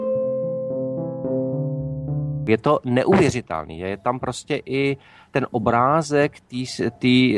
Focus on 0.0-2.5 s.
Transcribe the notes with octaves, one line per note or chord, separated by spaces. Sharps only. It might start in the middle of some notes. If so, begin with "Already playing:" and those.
Already playing: A3 C5
C3
E3
C3
E3
C3
D3
D2
D3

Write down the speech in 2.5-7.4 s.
Je to neuvěřitelný. Je tam prostě i ten obrázek té